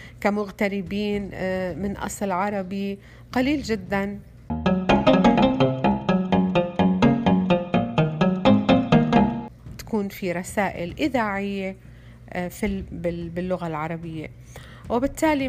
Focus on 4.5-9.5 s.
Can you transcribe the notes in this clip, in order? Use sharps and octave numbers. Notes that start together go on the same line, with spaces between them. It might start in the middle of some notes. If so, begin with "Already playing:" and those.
Already playing: D#2
F#3
C2 C#4 F4
C4 D#4
F#3
A#3 C#4
C2 C4
C3
C2
F#3
F#2
F3
F#2
C#3 A#3
F#2
F3
A#1
D#3
F#3
G#2 C4
A#1 C4
D#3 A#3
C2 A#3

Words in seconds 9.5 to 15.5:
تكون في رسائل إذاعية آه، في باللغة العربية. وبالتالي